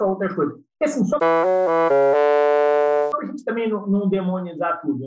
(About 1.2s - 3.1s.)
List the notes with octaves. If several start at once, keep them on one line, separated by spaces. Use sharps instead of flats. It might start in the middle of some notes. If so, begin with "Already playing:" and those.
E3
F#3
E3
C#3
D3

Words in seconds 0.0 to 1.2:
a outras coisas. E assim, só